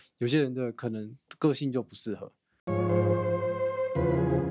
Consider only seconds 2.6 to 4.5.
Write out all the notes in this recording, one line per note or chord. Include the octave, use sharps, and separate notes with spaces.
G#2 F3 C#5
C5
C5
E2 C#3 F3 B4
G#4